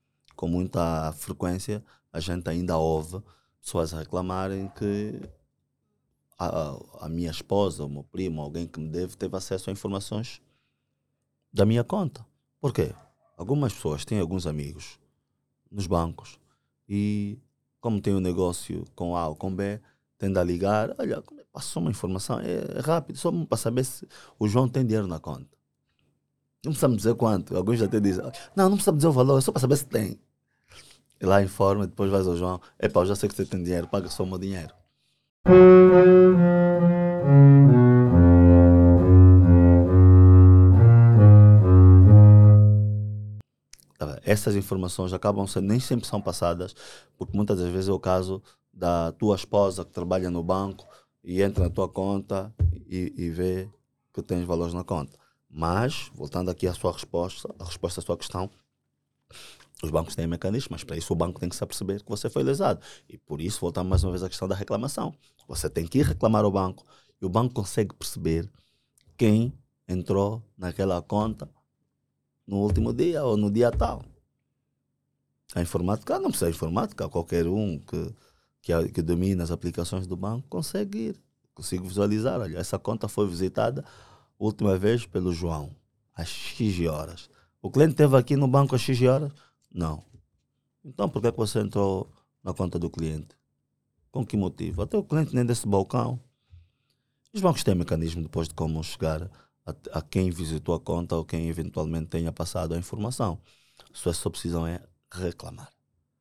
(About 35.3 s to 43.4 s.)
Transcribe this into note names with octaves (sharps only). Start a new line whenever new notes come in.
F#3
F#3
F3
F3
C#3
B2
F2
F#2
F2
F#2
A#2
G#2
F#2
G#2